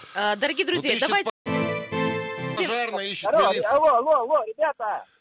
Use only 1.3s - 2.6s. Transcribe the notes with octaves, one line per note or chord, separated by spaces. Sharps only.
A2 E3 A3 C4 B4 D5
A2 E3 A3 C4 A4 C5
C3 E3 G3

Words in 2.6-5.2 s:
пожарные, ищет Алло, милиция. алло, алло, алло, ребята,